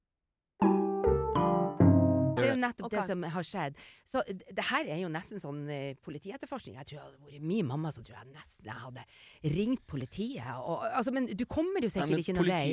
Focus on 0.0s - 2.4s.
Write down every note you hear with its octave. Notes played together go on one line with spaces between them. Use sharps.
G3 E4 F#4 G4 G#5
C#2 G4 A4 A#4
D3 F3 G3 B5
G2 C3 F3 C4 C#4 D#4 E4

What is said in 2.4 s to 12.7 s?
det er jo nettopp okay. det som har skjedd. Så det her er jo nesten sånn uh, politietterforskning. Jeg tror jeg hadde vært min mamma, så tror jeg nesten jeg hadde ringt politiet. Og, altså, men du kommer jo sikkert Nei, ikke noe vei.